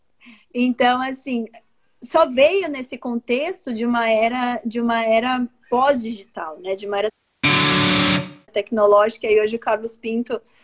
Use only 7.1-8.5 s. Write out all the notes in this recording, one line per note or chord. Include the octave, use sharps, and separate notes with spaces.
D3 F#3